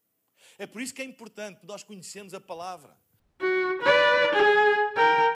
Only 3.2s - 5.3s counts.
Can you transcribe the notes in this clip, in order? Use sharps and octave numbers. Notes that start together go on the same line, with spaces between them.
F#4
B4 D5
G#4
A#4 G5